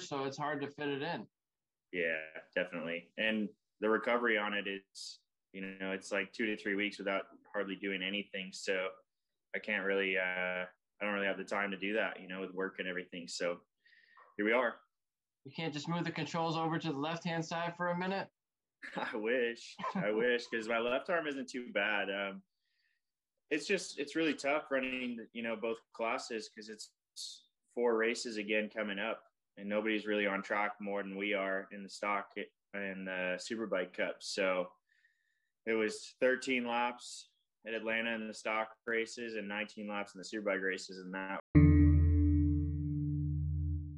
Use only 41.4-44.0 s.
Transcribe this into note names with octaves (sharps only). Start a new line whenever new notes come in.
E2 D3